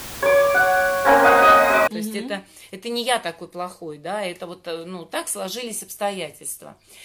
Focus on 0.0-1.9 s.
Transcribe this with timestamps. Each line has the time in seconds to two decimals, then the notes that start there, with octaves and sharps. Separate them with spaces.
0.23 C#5 D6
0.54 F#5
1.05 A#3 C4 C#4
1.24 D#5 F5 F#5
1.42 D#5 D#6
1.70 D#5 D6